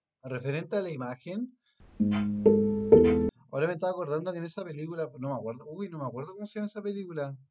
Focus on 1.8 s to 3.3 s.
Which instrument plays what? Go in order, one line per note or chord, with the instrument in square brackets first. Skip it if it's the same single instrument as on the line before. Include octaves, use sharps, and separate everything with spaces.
[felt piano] G#2
G#2 A4
E2 A4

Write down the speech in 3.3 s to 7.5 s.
ahora me estaba acordando que en esa película, no me acuerdo, uy, no me acuerdo cómo se llama esa película.